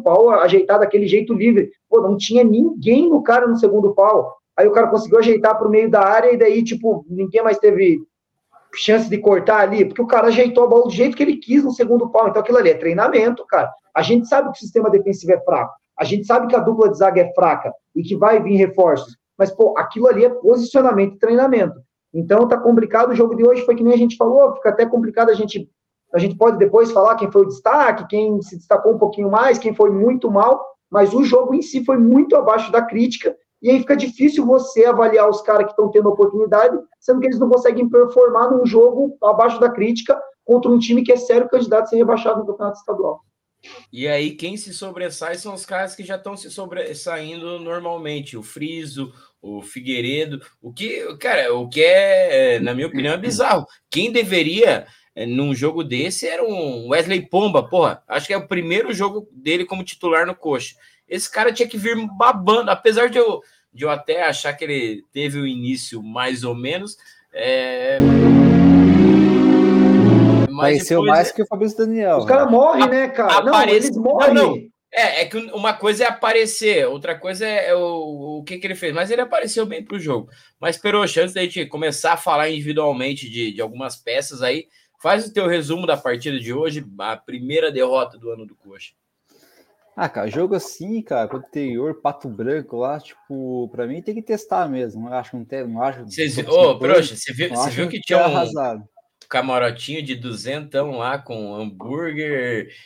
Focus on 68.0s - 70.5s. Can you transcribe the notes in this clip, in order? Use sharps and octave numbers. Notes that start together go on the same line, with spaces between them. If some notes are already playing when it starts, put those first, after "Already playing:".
Already playing: F2 C#3 F3 A#3 C#4
G3 C4 D#4 F#4
A#2 F3 G#3 C#4 E4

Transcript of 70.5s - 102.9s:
mas Pareceu mais é... que o Fabrício Daniel. Os caras morrem, né, cara? Aparece... Não, eles morrem. Não, não. É, é que uma coisa é aparecer, outra coisa é, é o, o que, que ele fez. Mas ele apareceu bem para o jogo. Mas, Peroxa, antes da gente começar a falar individualmente de, de algumas peças aí, faz o teu resumo da partida de hoje, a primeira derrota do ano do Coxa. Ah, cara, jogo assim, cara, contra o interior, Pato Branco lá, tipo, pra mim tem que testar mesmo. Não acho, não, tem, não acho. Ô, oh, Proxa, você viu, você viu que, que tinha um, arrasado camarotinho de duzentão lá com hambúrguer,